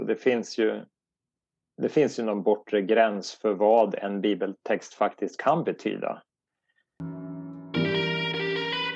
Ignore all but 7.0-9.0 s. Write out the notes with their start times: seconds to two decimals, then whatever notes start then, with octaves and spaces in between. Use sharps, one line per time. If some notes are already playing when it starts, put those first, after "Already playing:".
Already playing: F#2 E3
7.75 F#2 E3 G3 A#4
7.85 G4
7.94 A#4
8.35 A#4
8.40 G4
8.56 A#4
8.72 B4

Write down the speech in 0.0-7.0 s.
Det finns ju det finns ju någon bortre gräns för vad en bibeltext faktiskt kan betyda.